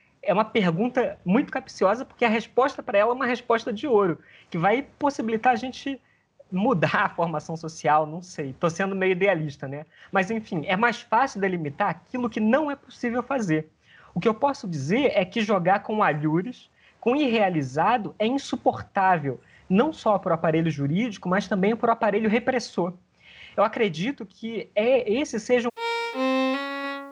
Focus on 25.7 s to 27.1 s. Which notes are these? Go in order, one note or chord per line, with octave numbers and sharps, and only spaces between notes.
A#4
C4
C#4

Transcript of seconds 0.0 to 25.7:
é uma pergunta muito capciosa, porque a resposta para ela é uma resposta de ouro, que vai possibilitar a gente mudar a formação social, não sei. Estou sendo meio idealista, né? Mas, enfim, é mais fácil delimitar aquilo que não é possível fazer. O que eu posso dizer é que jogar com alhures, com irrealizado, é insuportável, não só para o aparelho jurídico, mas também para o aparelho repressor. Eu acredito que é, esse seja